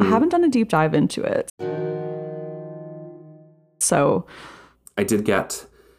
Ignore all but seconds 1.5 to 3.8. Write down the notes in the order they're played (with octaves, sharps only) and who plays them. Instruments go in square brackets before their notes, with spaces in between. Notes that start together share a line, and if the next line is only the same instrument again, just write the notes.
[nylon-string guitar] D#3 F3 F#4 A#4